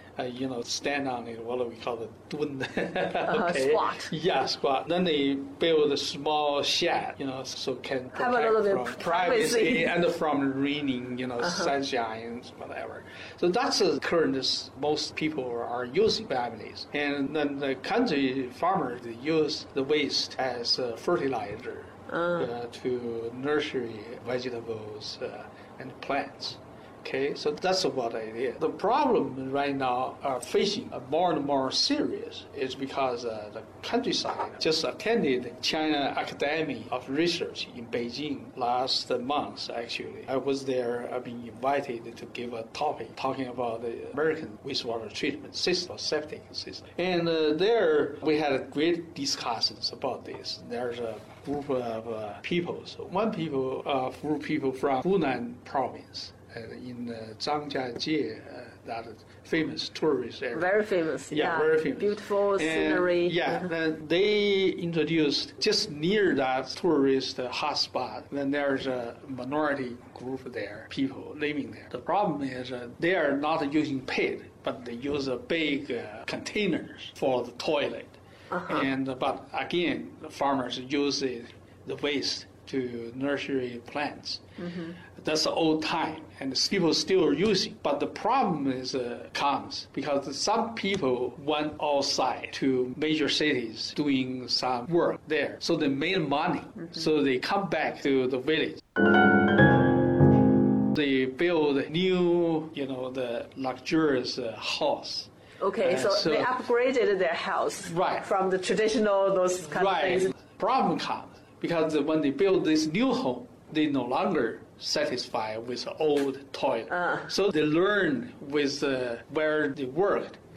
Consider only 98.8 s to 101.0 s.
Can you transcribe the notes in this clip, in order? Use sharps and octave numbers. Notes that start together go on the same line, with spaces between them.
G#2 F3 A3 C#4 F#6
F6
F#5 F#6
G6
F2 C3 D#3 G#5 G#6
C#2 C3 D#3 G#3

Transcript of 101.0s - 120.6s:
They build new, you know, the luxurious uh, house. Okay, uh, so, so, they upgraded their house right. from the traditional those kind right. of things. Problem comes because when they build this new home, they no longer satisfied with the old toilet. Uh. So they learn with uh, where they worked.